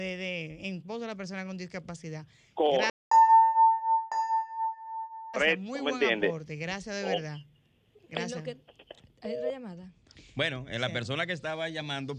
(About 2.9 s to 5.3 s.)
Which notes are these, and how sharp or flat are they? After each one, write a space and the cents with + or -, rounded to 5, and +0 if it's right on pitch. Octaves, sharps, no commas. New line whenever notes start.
A5 +35
A5 +25